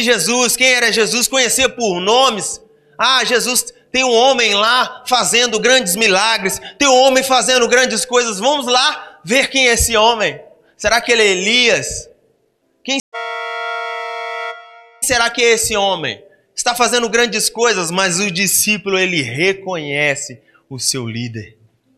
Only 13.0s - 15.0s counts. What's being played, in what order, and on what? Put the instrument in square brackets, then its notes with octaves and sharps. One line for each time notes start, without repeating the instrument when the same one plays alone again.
[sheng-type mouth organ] A#4 E5 F5 C#6